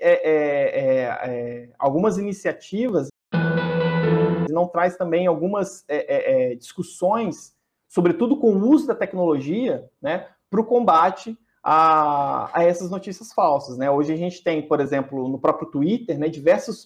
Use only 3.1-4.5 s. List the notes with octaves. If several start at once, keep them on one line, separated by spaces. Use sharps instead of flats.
F2 E3 B4
B4
B4
F2 E3 A4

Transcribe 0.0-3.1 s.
é, é, é, é, algumas iniciativas